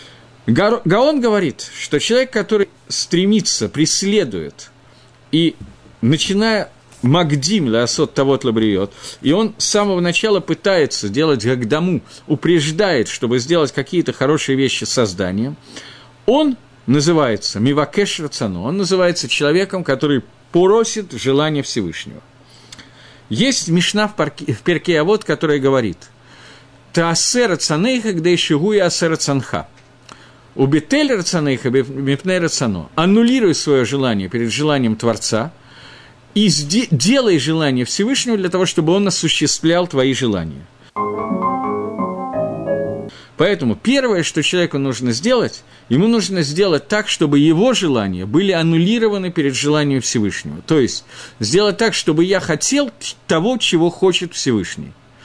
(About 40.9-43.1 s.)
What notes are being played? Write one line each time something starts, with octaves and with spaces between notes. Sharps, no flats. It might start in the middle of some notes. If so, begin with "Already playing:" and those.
G#2 C6
A3 C#6
F#3
C4 C6
G#2 C#6
A3
F#3 C6
C4
A1 D#5
E3
G#2 C#5
A1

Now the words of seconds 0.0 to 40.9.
Гаон говорит, что человек, который стремится, преследует и начиная Магдим Леосот Тавот Лабриот, и он с самого начала пытается делать Гагдаму, упреждает, чтобы сделать какие-то хорошие вещи с созданием, он называется Мивакеш Рацано, он называется человеком, который просит желания Всевышнего. Есть Мишна в, парке, в Перке Авод, которая говорит «Таасе рацанейха, где шигуя асе рацанха». Убитель рационейха мипней рациано. Аннулируй свое желание перед желанием Творца и делай желание Всевышнего для того, чтобы он осуществлял твои желания.